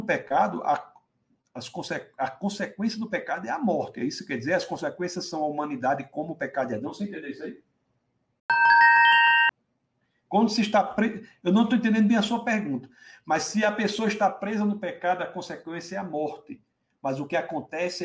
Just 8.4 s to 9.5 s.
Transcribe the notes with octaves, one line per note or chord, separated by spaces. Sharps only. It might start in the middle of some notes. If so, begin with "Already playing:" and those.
A#5 G6
A#5 G#6
A#5 A#6
A#5
G7
A#5 F7
A#5 G6